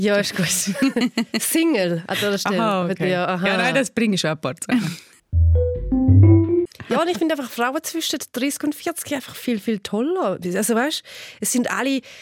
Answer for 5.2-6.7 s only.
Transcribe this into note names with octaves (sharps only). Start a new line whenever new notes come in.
E2
B4
G1
C4
G2
E4
F4